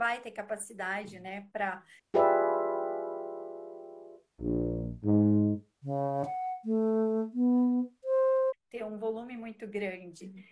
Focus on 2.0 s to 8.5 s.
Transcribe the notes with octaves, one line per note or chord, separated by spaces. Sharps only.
F4 G4 G#4 B4 D5 E5
A#1
G#2
C#3
F#5
A3
B3
C5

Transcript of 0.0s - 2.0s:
vai ter capacidade, né, para